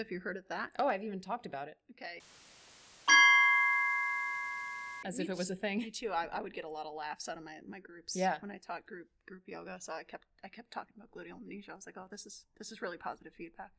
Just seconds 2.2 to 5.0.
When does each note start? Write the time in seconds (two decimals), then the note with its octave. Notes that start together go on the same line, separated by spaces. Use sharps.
3.08 B5 C#6 G#6 C7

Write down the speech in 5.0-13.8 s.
as Me if it was a thing. Me too. I, I would get a lot of laughs out of my, my groups. Yeah. When I taught group group yoga, so I kept I kept talking about gluteal amnesia. I was like, oh, this is this is really positive feedback.